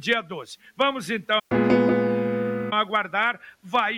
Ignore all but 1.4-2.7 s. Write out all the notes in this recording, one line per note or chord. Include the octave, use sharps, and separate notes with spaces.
A#2 G#3 B3
B3
B3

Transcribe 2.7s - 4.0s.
aguardar, vai